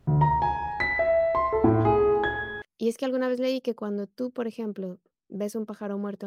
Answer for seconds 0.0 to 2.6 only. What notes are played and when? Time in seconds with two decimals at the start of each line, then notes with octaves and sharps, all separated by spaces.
0.07 D2
0.21 A#5
0.42 G#5
0.80 B6
0.99 E5
1.35 C6
1.52 A4
1.64 A2
1.85 G#4
2.24 G#6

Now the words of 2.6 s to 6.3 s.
Y es que alguna vez leí que cuando tú, por ejemplo, ves un pájaro muerto